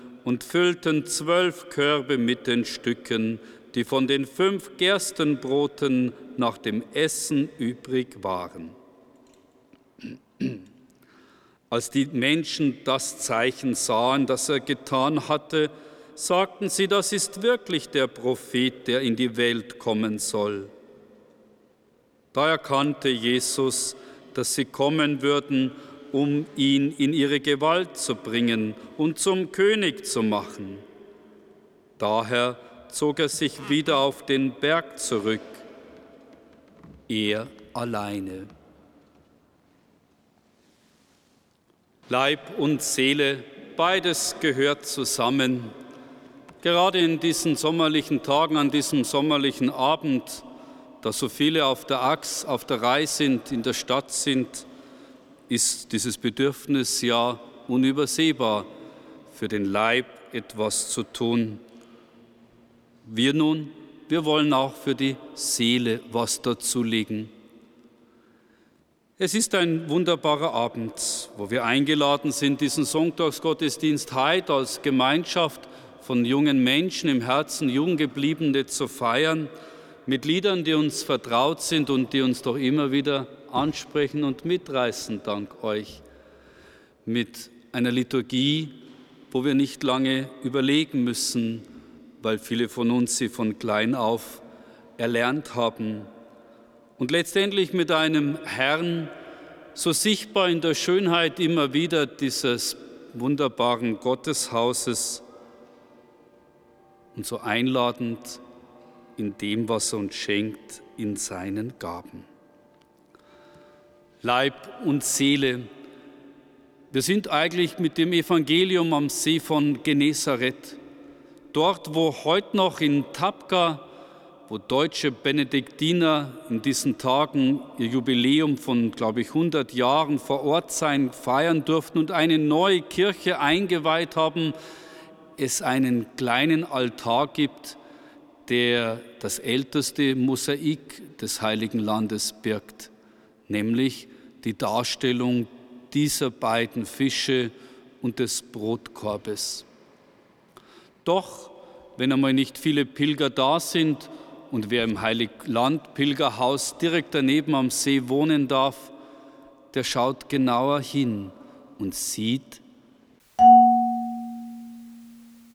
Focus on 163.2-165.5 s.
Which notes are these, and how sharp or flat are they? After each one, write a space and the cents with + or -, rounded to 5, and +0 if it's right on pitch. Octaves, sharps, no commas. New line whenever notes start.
A#3 +0 F#5 +0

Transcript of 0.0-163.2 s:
und füllten zwölf Körbe mit den Stücken, die von den fünf Gerstenbroten nach dem Essen übrig waren. Als die Menschen das Zeichen sahen, das er getan hatte, sagten sie, das ist wirklich der Prophet, der in die Welt kommen soll. Da erkannte Jesus, dass sie kommen würden, um ihn in ihre Gewalt zu bringen und zum König zu machen. Daher zog er sich wieder auf den Berg zurück, er alleine. Leib und Seele, beides gehört zusammen. Gerade in diesen sommerlichen Tagen, an diesem sommerlichen Abend, da so viele auf der Achs, auf der Reihe sind, in der Stadt sind, ist dieses Bedürfnis ja unübersehbar, für den Leib etwas zu tun. Wir nun, wir wollen auch für die Seele was dazulegen. Es ist ein wunderbarer Abend, wo wir eingeladen sind, diesen Sonntagsgottesdienst heute als Gemeinschaft von jungen Menschen im Herzen Junggebliebene zu feiern, mit Liedern, die uns vertraut sind und die uns doch immer wieder ansprechen und mitreißen, dank euch. Mit einer Liturgie, wo wir nicht lange überlegen müssen, weil viele von uns sie von klein auf erlernt haben. Und letztendlich mit einem Herrn, so sichtbar in der Schönheit immer wieder dieses wunderbaren Gotteshauses, und so einladend in dem, was er uns schenkt, in seinen Gaben. Leib und Seele. Wir sind eigentlich mit dem Evangelium am See von Genezareth, dort, wo heute noch in Tapka, wo deutsche Benediktiner in diesen Tagen ihr Jubiläum von, glaube ich, 100 Jahren vor Ort sein, feiern durften und eine neue Kirche eingeweiht haben, es einen kleinen Altar gibt, der das älteste Mosaik des heiligen Landes birgt, nämlich die Darstellung dieser beiden Fische und des Brotkorbes. Doch, wenn einmal nicht viele Pilger da sind und wer im Heiligland Pilgerhaus direkt daneben am See wohnen darf, der schaut genauer hin und sieht,